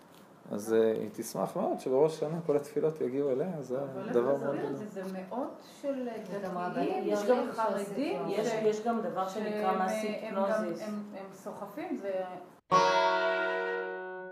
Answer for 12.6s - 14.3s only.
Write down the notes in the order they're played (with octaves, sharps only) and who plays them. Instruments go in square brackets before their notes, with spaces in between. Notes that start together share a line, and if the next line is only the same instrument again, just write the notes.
[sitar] F#3 [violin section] E4 [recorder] A#4 [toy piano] C#6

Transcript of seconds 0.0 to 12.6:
אז היא תשמח מאוד שבראש השנה כל התפילות יגיעו אליה, זה דבר מאוד גדול. זה מאות של דתיים, יש גם חרדים, יש גם דבר שנקרא מעשי פנוזיס. הם סוחפים, זה...